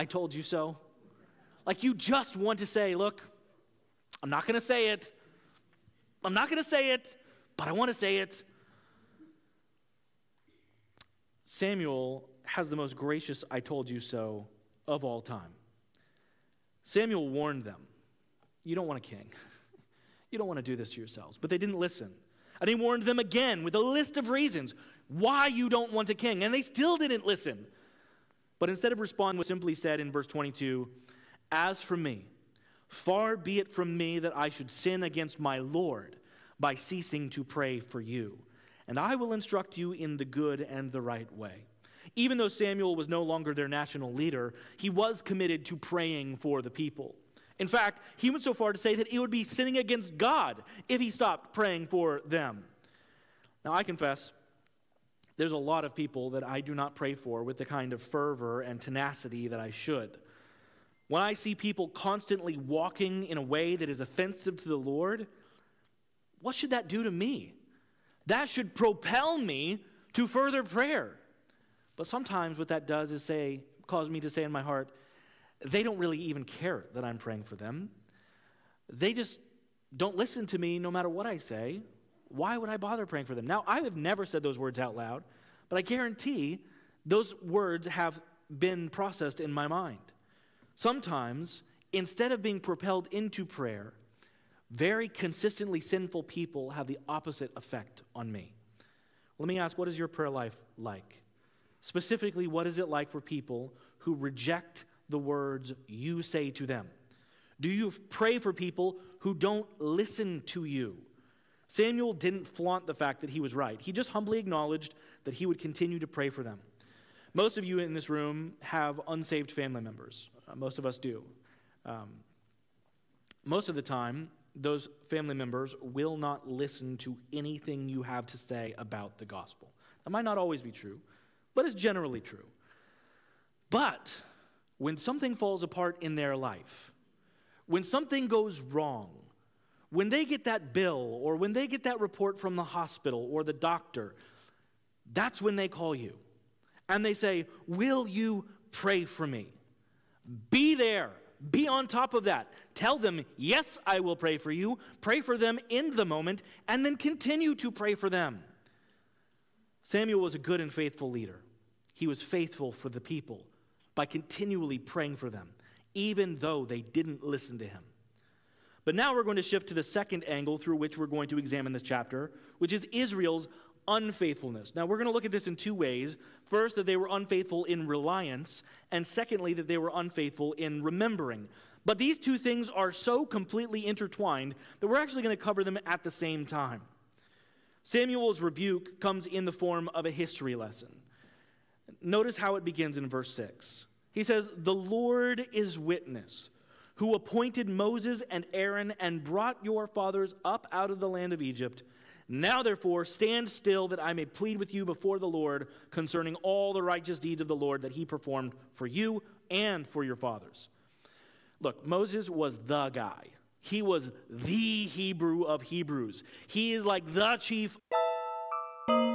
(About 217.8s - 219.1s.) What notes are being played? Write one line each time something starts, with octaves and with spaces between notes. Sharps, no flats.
B4 E5 A5 E6
D6 E6
A#3 C5 D#5 D#6 F#7